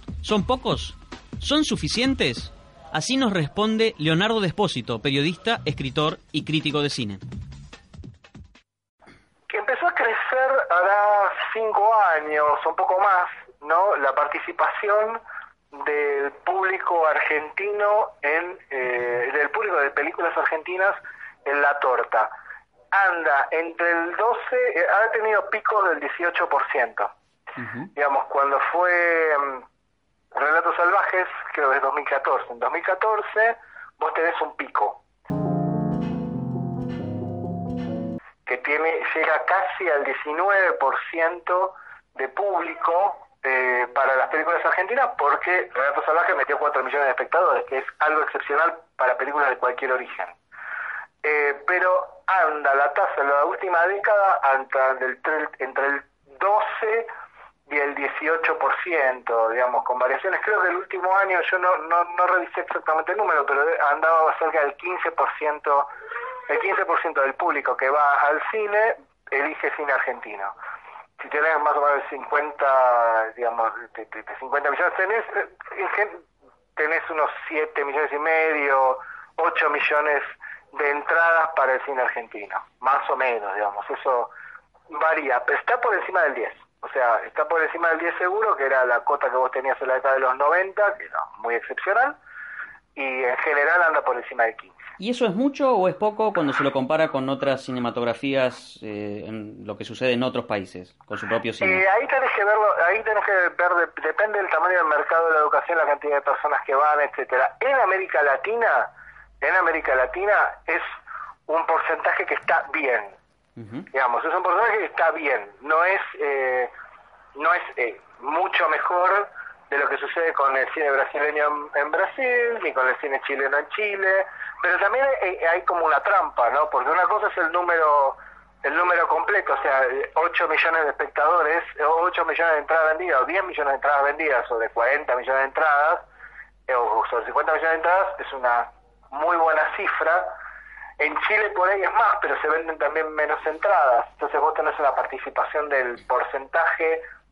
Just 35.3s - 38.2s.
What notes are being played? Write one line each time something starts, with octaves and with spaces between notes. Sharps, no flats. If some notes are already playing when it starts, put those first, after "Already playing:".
Already playing: F2 D3 G#3
F3
A3
B3
B3
C3
F3
B3
G#2
F3
F3
B3
A2